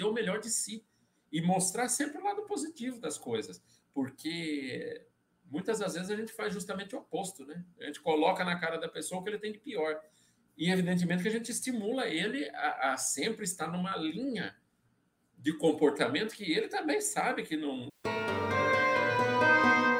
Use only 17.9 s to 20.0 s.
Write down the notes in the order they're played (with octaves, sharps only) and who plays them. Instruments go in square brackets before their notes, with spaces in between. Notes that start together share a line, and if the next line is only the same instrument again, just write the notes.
[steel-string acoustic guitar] A3 [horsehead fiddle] A#4
[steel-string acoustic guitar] G2
[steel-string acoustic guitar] D3 [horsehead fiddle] C5
[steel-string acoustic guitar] D3
[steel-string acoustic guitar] A#2 [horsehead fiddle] B4
[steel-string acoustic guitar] B3
[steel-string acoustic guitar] D#4 [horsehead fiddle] C5
[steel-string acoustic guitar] B3